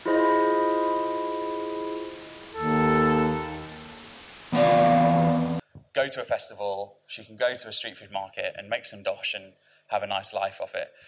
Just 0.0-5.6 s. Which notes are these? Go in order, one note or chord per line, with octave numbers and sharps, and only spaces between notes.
E4 F4 G#4 C5 D#5 B5
D#2 A4
E2 B3 C4 D5 F5